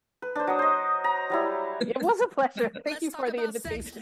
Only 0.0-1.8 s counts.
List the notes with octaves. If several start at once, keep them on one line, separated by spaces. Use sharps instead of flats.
B4
D4 C5
F#3 D#6
C5 D#5
A#5
F#3 G3 E4